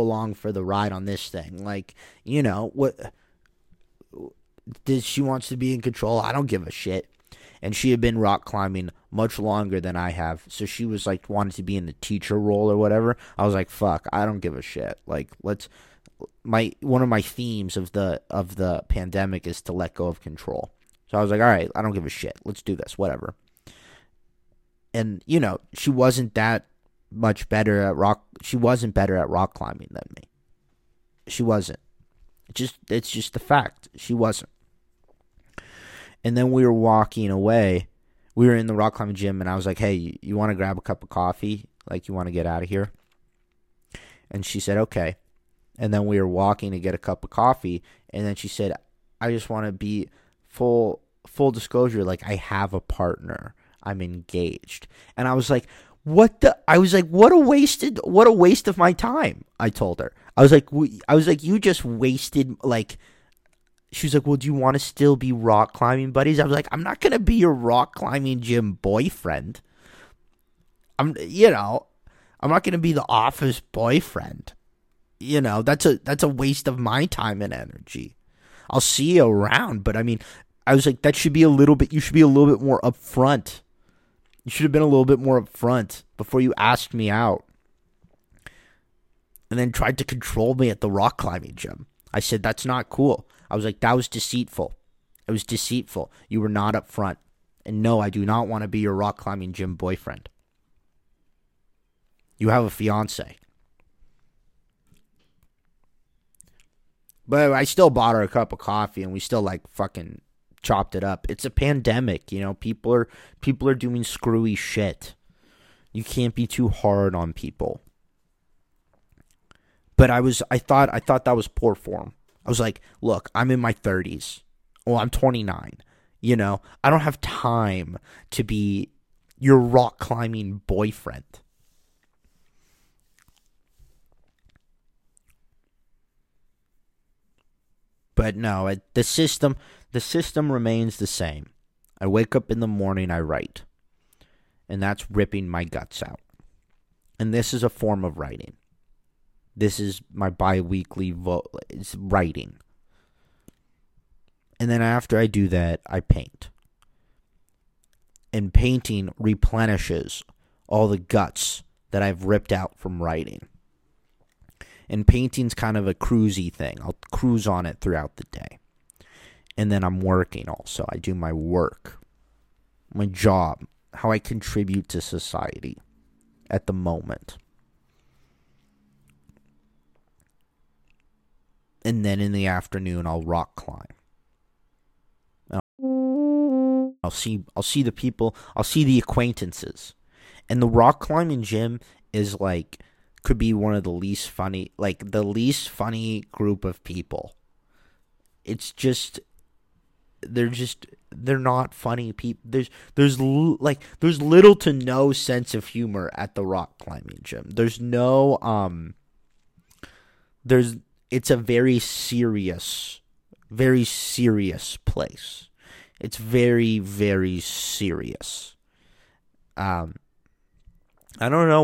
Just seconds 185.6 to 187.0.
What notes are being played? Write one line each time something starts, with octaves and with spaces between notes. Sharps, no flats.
C4
D4
C4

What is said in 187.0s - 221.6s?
I'll see I'll see the people, I'll see the acquaintances. And the rock climbing gym is like could be one of the least funny, like the least funny group of people. It's just they're just they're not funny people. There's there's like there's little to no sense of humor at the rock climbing gym. There's no um there's it's a very serious very serious place. It's very very serious. Um I don't know